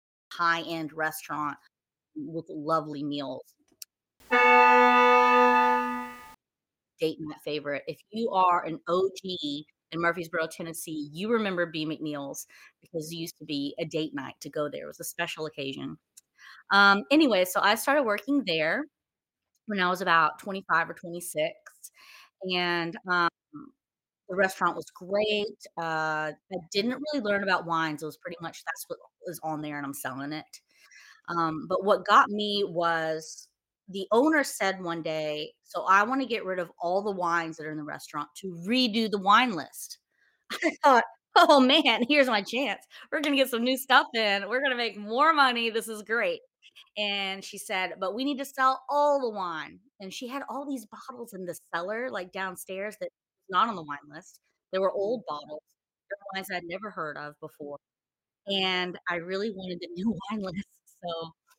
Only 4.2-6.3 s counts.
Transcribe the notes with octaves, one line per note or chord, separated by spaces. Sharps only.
B3 A5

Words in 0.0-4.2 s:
high-end restaurant with lovely meals.